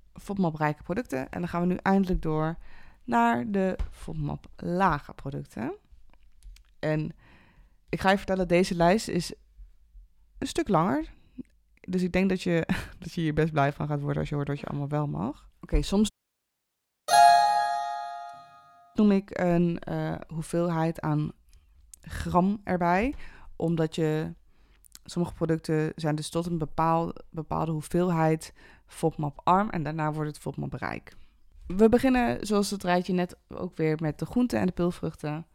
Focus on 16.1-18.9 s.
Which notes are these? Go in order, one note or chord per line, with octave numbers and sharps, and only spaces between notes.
D#5 F5 G#5